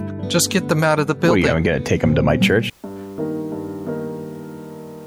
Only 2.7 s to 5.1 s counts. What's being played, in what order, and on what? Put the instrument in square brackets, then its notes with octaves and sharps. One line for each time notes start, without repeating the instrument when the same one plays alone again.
[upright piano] G2
D#3 A#3 D#4 A#4
G2
D#3 A#3 D#4 A#4